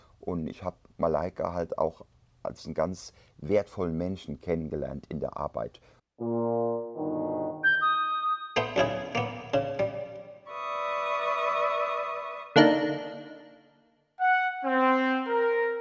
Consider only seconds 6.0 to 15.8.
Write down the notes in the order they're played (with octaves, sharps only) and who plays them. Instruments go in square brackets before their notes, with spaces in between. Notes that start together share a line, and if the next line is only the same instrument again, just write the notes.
[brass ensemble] A#2
G1 B2 D#3
[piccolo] G6
D#6
[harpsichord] A3 B3 C5 E5 C6
B1 C#3 E4 G#4
A#3 B3
C#3
G3
[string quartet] B4 D5 E5 C#6 D#6
[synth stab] D3 A#3 D4 D#4
[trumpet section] F#5
C4
A#4